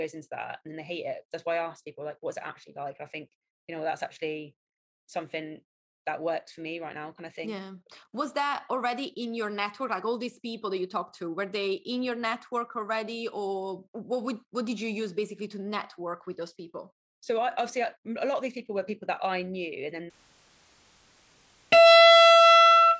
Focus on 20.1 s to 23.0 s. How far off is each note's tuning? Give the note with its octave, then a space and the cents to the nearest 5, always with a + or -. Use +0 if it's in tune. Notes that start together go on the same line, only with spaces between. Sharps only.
E5 +30